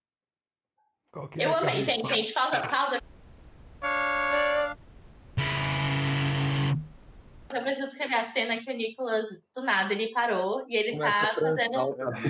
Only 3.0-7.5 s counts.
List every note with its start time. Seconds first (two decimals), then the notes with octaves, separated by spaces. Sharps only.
3.83 D4 C#5 F5
4.30 D5
5.38 C#3 E4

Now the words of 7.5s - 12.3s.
que eu preciso escrever a cena que o Nicolas, do nada, ele parou e ele Começa tá a fazendo